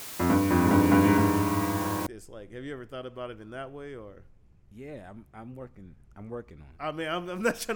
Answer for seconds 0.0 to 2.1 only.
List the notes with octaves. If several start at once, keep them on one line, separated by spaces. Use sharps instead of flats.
F2
G2
F2
G#2
G2
G2
G#2
G2